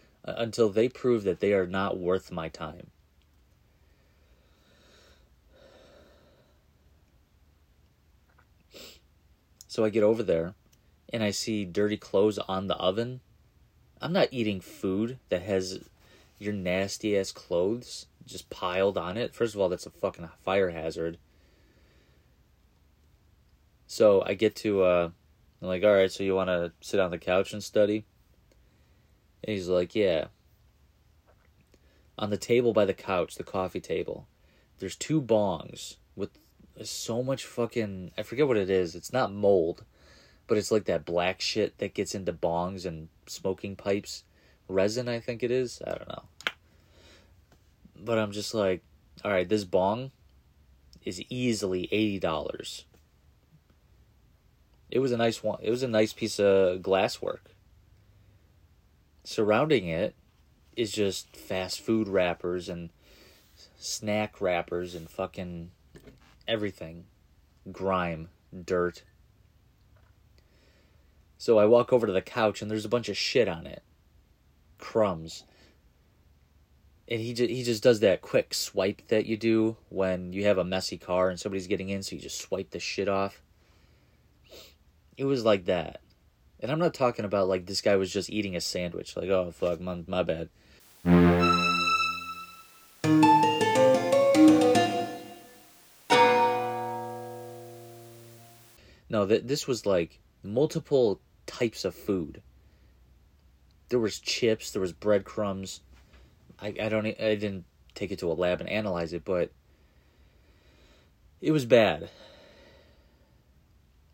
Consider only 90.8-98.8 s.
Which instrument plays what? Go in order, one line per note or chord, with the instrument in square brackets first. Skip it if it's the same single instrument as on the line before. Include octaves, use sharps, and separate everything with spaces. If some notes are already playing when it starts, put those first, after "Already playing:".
[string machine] F2
E6
[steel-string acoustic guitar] D#3
A5
A#4
A4
C3
F4
C#5
D#3
E2
B3
F4
[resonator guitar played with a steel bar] A#2 C4 B4 F#5 A#5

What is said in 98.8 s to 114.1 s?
No, th- this was like multiple types of food. There was chips, there was breadcrumbs. I, I don't, I didn't take it to a lab and analyze it, but it was bad.